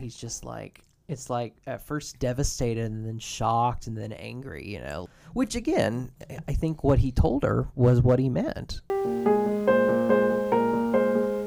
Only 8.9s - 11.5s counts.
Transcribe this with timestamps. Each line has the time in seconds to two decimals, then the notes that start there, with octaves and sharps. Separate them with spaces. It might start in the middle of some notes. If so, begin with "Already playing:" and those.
Already playing: G4
9.05 A#2
9.26 G#3 G#4
9.46 G#3
9.67 A#2 C5
9.88 A#2
10.09 G#3 C5
10.30 G#3
10.52 A#2 A#4
10.73 A#2
10.94 G#3 C5
11.15 G#3